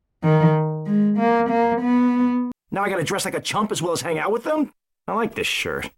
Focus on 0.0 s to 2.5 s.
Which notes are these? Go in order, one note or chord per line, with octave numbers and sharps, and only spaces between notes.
D#3
G#3
A#3
A#3
B3